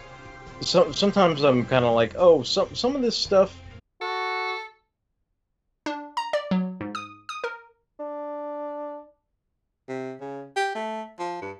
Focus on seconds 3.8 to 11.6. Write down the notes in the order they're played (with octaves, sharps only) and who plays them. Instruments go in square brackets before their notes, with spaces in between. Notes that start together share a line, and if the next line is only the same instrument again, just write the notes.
[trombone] F#4 [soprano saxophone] A4
[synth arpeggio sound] D4
A#5
D5
F#3
G#2
D#6
D#6
A#4
[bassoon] D4
[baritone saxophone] C3
C#3
G4
A3
F3
G2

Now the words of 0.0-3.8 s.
so, sometimes I'm kind of like, oh, some some of this stuff